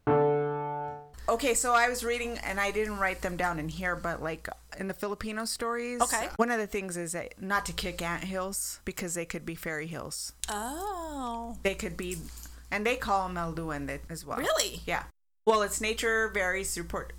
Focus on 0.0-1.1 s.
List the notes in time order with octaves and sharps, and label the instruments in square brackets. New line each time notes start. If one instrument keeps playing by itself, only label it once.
[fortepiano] D3